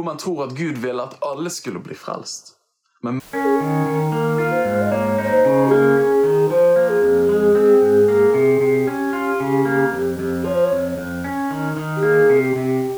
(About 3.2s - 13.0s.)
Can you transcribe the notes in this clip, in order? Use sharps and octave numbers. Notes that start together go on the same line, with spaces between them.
C#4 A#4
G#4
D#3 A#4
D#3
A#3 A#4
F4
C5
G#2
D#5
A#3 C#5
D#4 C#5
C5
C#3
G4
A#3 G#4
C#4
D#3
F3 C5
A#3
G#4
F2
G#3
C4
G#2
A#3
C3
C3
C#4 G4
F4
C#3
A#3
F2
F2
F3 C#5
C5
C#5
F2
F2
C#4
D#3
D#3
G4
A#3 G#4
C3
G4
C3